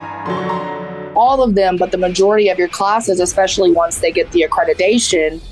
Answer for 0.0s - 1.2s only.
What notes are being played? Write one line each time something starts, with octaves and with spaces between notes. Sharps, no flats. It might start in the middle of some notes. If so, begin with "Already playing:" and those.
Already playing: A1 G2 E3 G#5 A#5
F2 D3 F#3 C6
C#6
A#5 C6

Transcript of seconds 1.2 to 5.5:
all of them, but the majority of your classes, especially once they get the accreditation,